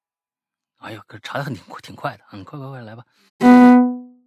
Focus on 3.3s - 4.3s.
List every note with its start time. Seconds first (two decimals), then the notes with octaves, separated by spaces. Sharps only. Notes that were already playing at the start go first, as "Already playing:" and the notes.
3.42 B3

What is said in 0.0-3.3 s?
哎呀，可查的很挺挺快的，嗯，快快快来吧。